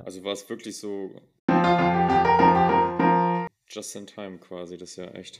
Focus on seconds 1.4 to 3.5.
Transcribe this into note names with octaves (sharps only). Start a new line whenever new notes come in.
F3 C4
F4
F2 F4
G4
F2 G4
A#4
F3 A#4
G4
F3 A#4
F3 A#4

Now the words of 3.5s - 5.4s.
just in time quasi, das ist ja echt.